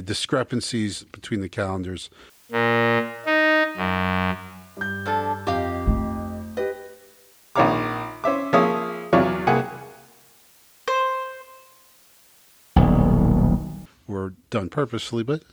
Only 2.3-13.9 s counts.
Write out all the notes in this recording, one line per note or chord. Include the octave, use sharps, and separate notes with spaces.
A#2
D#4
F#2
G2 G6
F2 D4 A4
F2 G4 D#5 F5
A3 D#4
G4 B4 D#5
A#1 D#3 C#5 F5 A#5 D6
C#4 C5 E5 D6
F3 A#3 G#4 C#5 E5 D#6
E2 F#3 C#5 D5 F5 C#6
C2 A#3 G#4 F#5 G#5
C5
D#1 B1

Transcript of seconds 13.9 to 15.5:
were done purposefully, but